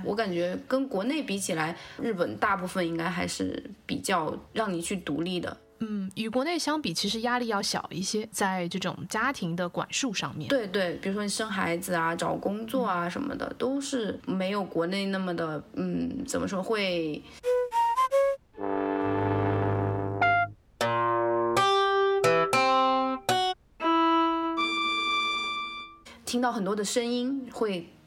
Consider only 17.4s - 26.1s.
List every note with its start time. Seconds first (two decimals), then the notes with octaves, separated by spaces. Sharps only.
17.45 B4
17.73 A#5
17.96 C6
18.12 C#5
18.60 G2 D4 A4
19.05 G#1
20.21 F5
20.81 A#2
21.57 G4
22.24 E3
22.53 C4
23.29 F#4
23.81 E4
24.58 D6